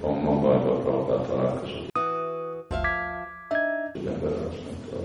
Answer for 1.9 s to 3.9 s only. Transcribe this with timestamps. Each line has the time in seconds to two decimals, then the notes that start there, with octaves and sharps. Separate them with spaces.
1.96 E3 F#4 D#6
2.71 G1 D2 F3 E5 F5
2.84 D6 G#6 B6
3.51 D4 D#4 E5 G#6